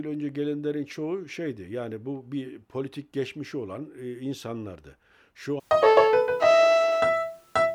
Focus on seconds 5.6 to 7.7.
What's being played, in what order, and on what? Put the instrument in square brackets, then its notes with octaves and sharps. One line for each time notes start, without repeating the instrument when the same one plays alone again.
[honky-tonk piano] D#5
[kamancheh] A4 [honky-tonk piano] C#5
[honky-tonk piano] C#5
B4
B4
[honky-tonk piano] D#5 [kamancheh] E5
[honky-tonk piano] E5
E5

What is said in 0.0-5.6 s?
yıl önce gelenlerin çoğu şeydi. Yani bu bir politik geçmişi olan e, insanlardı. Şu